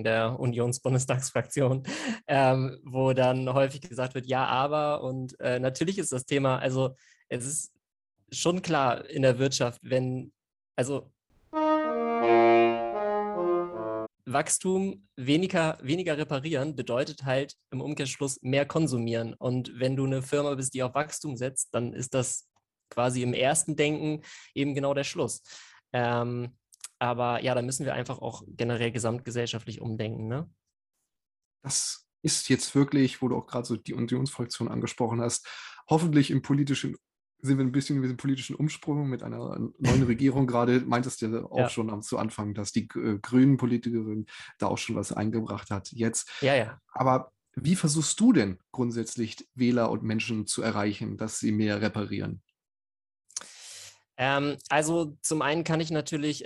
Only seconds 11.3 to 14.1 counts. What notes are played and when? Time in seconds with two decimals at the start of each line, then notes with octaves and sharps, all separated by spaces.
11.53 D#4
11.84 A#3
12.21 A#2
12.93 G#3
13.35 F3
13.72 A2